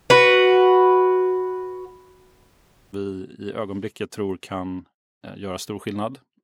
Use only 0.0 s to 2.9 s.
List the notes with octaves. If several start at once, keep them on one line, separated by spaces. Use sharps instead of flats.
F#4 B4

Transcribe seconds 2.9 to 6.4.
vi i ögonblicket tror kan eh, göra stor skillnad,